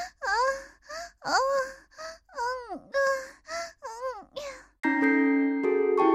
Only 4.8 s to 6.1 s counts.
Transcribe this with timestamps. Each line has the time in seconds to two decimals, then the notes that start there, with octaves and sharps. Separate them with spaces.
4.83 C#4 D#4 A#5 G6 A#6 C7
5.01 C#4 A4 G6 C7
5.64 F#4 G#4 A4
5.98 E4 G4 G5 A5 C#6